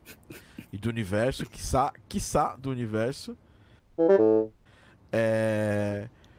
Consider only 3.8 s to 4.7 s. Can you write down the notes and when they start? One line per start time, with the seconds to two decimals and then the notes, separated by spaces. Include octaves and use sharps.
3.98 E3
4.08 G3
4.18 A2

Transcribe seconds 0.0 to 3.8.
e do universo, quiçá, quiçá do universo.